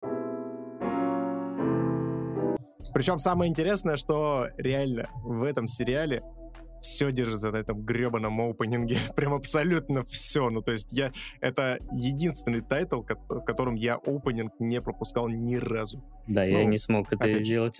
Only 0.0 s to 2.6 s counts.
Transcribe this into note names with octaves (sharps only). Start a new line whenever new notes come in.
B2 G#3 C4 E4 G4
A#2 F#3 A#3 C#4
E2 C3 E3 A3 C4
E3 G3 B3 D#4 G4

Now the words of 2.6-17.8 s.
Причем самое интересное, что реально в этом сериале все держится на этом гребаном опенинге. Прям абсолютно все. Ну, то есть я... Это единственный тайтл, в котором я опенинг не пропускал ни разу. Да, ну, я не смог это опять сделать.